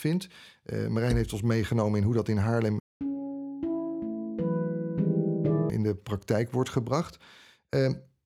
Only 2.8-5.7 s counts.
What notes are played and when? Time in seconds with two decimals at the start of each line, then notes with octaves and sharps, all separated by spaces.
3.01 C#4
3.63 E4
4.02 A3
4.39 E3 F#3 B4
4.98 D#3 E3 G3 G#3 C4
5.44 A#2 D3 D#3 E4 G#4 D5